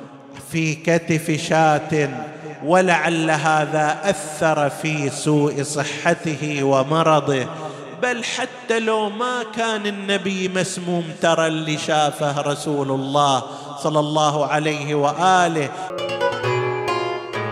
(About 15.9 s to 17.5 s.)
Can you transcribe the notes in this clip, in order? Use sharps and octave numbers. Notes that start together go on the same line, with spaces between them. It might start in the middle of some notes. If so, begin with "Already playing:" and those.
Already playing: F3 A3 C#4
D5
C#5
B4
A4
B2 G#3 D4 G#4
F4
A2 G#3